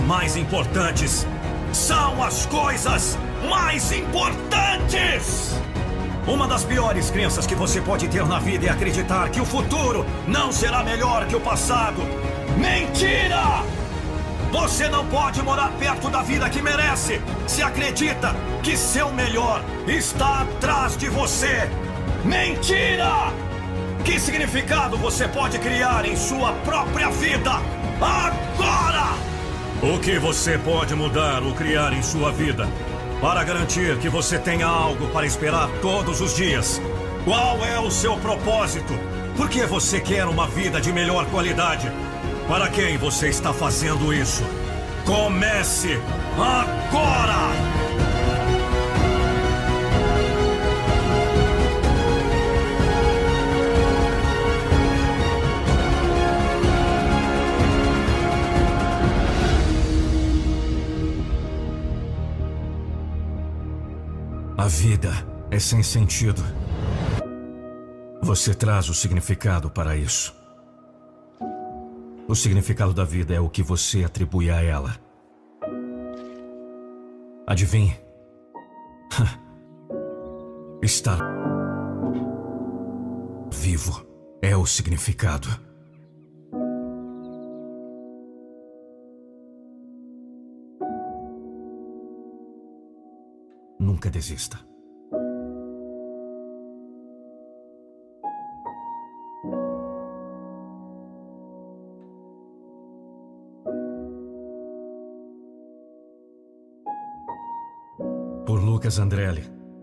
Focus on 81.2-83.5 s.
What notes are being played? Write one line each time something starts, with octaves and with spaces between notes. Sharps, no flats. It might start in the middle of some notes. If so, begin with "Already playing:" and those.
Already playing: G1 G2 D3 G3 D6 F6 G6
G1 G2 D3 G3
C2 B2 G3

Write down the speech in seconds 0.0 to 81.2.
mais importantes são as coisas mais importantes. Uma das piores crenças que você pode ter na vida é acreditar que o futuro não será melhor que o passado. Mentira! Você não pode morar perto da vida que merece se acredita que seu melhor está atrás de você. Mentira! Que significado você pode criar em sua própria vida agora? O que você pode mudar ou criar em sua vida para garantir que você tenha algo para esperar todos os dias? Qual é o seu propósito? Por que você quer uma vida de melhor qualidade? Para quem você está fazendo isso? Comece agora! Vida é sem sentido. Você traz o significado para isso. O significado da vida é o que você atribui a ela. Adivinhe? Estar